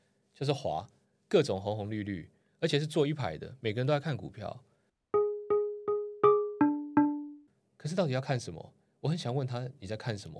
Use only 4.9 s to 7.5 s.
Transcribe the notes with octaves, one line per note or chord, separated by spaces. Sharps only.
G#4
G#4
G#4
G#4 D6
D4
D4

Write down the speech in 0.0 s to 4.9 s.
就是滑各种红红绿绿，而且是坐一排的，每个人都在看股票。